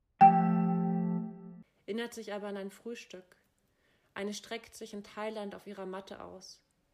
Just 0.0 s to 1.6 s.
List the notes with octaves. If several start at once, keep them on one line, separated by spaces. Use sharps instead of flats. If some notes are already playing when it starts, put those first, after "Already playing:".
F3 A3 G4 G5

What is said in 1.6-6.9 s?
erinnert sich aber an ein Frühstück. Eine streckt sich in Thailand auf ihrer Matte aus.